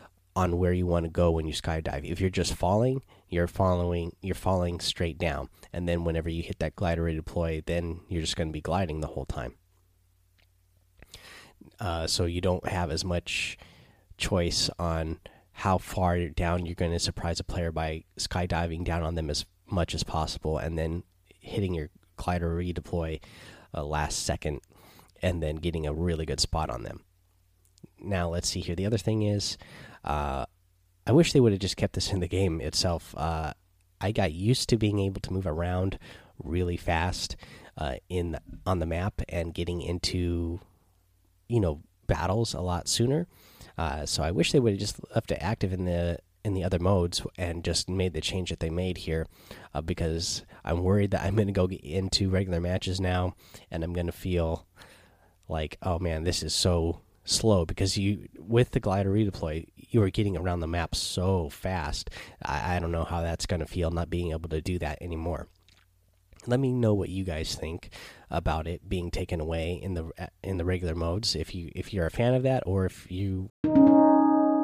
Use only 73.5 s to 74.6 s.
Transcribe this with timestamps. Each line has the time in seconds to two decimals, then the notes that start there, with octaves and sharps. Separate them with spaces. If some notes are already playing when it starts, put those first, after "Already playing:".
73.64 D#4
73.75 C#4
73.87 D#4